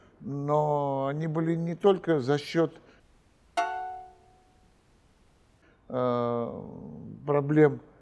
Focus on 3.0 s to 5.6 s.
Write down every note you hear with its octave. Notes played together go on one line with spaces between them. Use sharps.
F#4 A4 F5 F#5